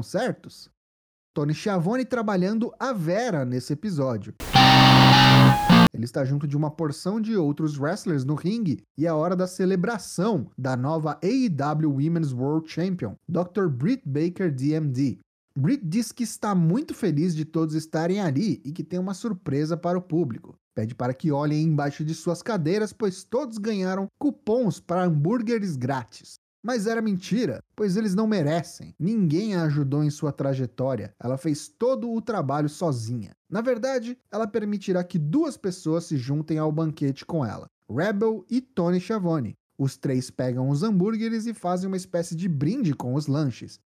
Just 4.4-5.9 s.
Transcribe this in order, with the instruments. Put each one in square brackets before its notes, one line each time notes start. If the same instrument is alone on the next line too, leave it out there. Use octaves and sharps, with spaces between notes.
[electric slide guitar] C3 G3 C4 D#4 G5
G#5
F3 A#3